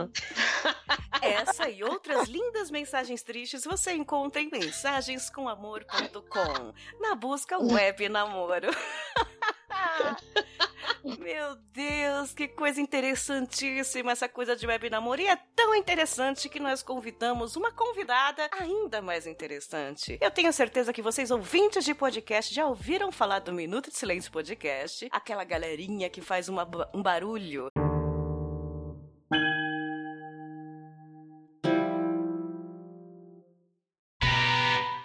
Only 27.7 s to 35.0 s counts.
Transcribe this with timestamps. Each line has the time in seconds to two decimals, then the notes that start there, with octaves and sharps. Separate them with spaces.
27.76 D#2 D3
29.31 D#3 G5 G6 G#6 D#7 F#7
31.64 F3 G3 E4
34.22 B2 B3 G4 A#5 B5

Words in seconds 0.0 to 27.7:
Uhum. Essa e outras lindas mensagens tristes você encontra em mensagenscomamor.com na busca web namoro. Meu Deus, que coisa interessantíssima essa coisa de web namoro. E é tão interessante que nós convidamos uma convidada ainda mais interessante. Eu tenho certeza que vocês, ouvintes de podcast, já ouviram falar do Minuto de Silêncio Podcast. Aquela galerinha que faz uma, um barulho.